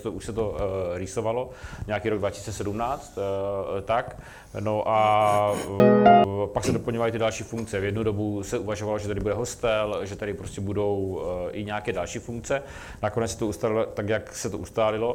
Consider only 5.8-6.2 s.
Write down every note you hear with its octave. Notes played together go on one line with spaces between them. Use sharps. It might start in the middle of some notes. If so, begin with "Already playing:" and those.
Already playing: B2 G#3 B3 D#5
F5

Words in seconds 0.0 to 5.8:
to, už se to rýsovalo, nějaký rok 2017, tak. No a